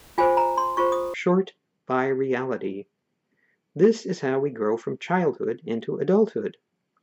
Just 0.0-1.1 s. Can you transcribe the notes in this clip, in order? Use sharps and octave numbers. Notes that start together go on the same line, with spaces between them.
F4 G#4 C5 G#5
A#5
C6
F4 G#4 C5 C#6
D#6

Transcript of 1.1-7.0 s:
short by reality. This is how we grow from childhood into adulthood.